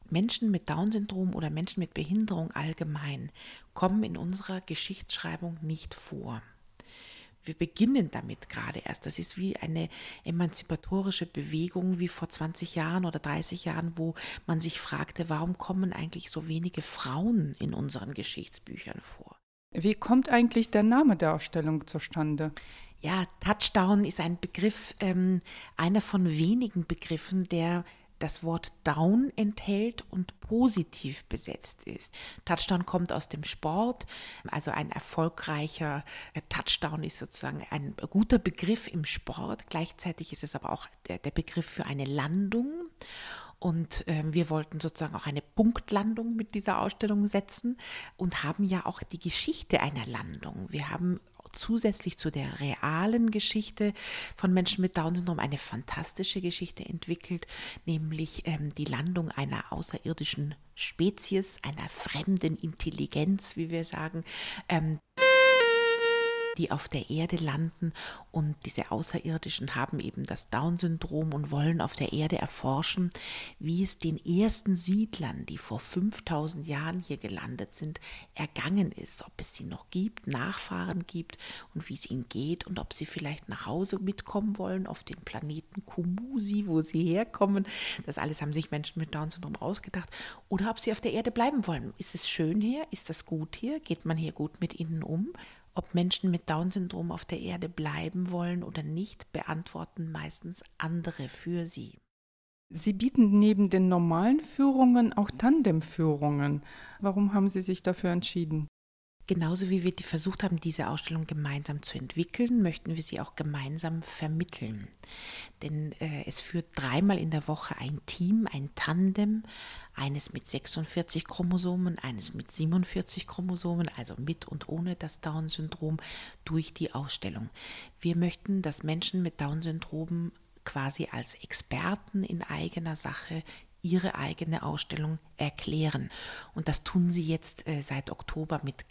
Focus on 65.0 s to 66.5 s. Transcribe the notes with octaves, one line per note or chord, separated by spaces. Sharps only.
C5
A#4
A#4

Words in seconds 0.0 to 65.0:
Menschen mit Down-Syndrom oder Menschen mit Behinderung allgemein kommen in unserer Geschichtsschreibung nicht vor. Wir beginnen damit gerade erst. Das ist wie eine emanzipatorische Bewegung wie vor 20 Jahren oder 30 Jahren, wo man sich fragte, warum kommen eigentlich so wenige Frauen in unseren Geschichtsbüchern vor? Wie kommt eigentlich der Name der Ausstellung zustande? Ja, Touchdown ist ein Begriff, ähm, einer von wenigen Begriffen, der das Wort down enthält und positiv besetzt ist. Touchdown kommt aus dem Sport, also ein erfolgreicher äh, Touchdown ist sozusagen ein guter Begriff im Sport. Gleichzeitig ist es aber auch der, der Begriff für eine Landung. Und äh, wir wollten sozusagen auch eine Punktlandung mit dieser Ausstellung setzen und haben ja auch die Geschichte einer Landung. Wir haben zusätzlich zu der realen Geschichte von Menschen mit Down-Syndrom eine fantastische Geschichte entwickelt, nämlich ähm, die Landung einer außerirdischen Spezies, einer fremden Intelligenz, wie wir sagen, ähm,